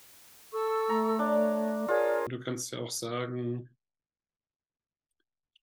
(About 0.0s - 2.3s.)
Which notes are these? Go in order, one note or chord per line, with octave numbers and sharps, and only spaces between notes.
A4 C#6 E6
A3 A#5
D4 C#5
F4 G#4 A#4 C#5 D5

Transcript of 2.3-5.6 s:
du kannst ja auch sagen, ich